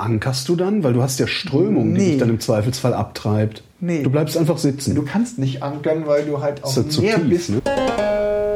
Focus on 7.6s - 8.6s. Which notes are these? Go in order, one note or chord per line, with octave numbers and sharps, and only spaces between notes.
C#4
C4
A#3
G#3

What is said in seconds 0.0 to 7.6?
Ankerst du dann? Weil du hast ja Strömung, die Nee. dich dann im Zweifelsfall abtreibt. Nee. Du bleibst einfach sitzen. Du kannst nicht ankern, weil du halt auf ja dem Meer tief, bist, ne?